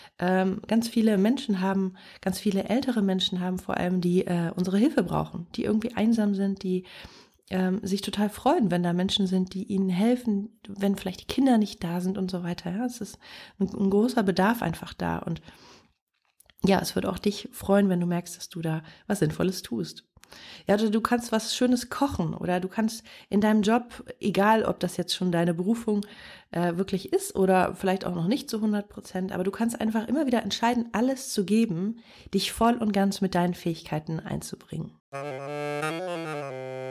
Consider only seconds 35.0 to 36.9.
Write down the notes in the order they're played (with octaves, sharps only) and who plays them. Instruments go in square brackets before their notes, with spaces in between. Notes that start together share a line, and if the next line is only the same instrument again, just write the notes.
[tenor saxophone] C#3
D3
C3
C#3
D3
D#3
E3
F#3
F3
E3
D#3
D3
C#3
C3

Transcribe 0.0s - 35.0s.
ähm, ganz viele Menschen haben, ganz viele ältere Menschen haben, vor allem, die äh, unsere Hilfe brauchen, die irgendwie einsam sind, die ähm, sich total freuen, wenn da Menschen sind, die ihnen helfen, wenn vielleicht die Kinder nicht da sind und so weiter. Ja, es ist ein, ein großer Bedarf einfach da und ja, es wird auch dich freuen, wenn du merkst, dass du da was Sinnvolles tust. Ja, oder du kannst was Schönes kochen oder du kannst in deinem Job, egal ob das jetzt schon deine Berufung äh, wirklich ist oder vielleicht auch noch nicht zu 100 Prozent, aber du kannst einfach immer wieder entscheiden, alles zu geben, dich voll und ganz mit deinen Fähigkeiten einzubringen.